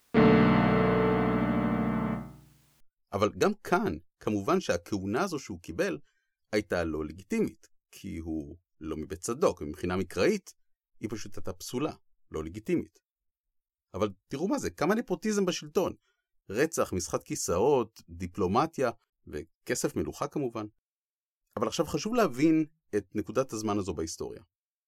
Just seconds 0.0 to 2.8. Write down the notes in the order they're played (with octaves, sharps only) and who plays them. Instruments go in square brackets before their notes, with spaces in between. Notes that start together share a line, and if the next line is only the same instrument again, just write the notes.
[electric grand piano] B1 D3 A3 A#3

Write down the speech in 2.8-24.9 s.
אבל גם כאן, כמובן שהכהונה הזו שהוא קיבל הייתה לא לגיטימית, כי הוא לא מבית צדוק, ומבחינה מקראית היא פשוט הייתה פסולה, לא לגיטימית. אבל תראו מה זה, כמה נפוטיזם בשלטון. רצח, משחק כיסאות, דיפלומטיה וכסף מלוכה כמובן. אבל עכשיו חשוב להבין את נקודת הזמן הזו בהיסטוריה.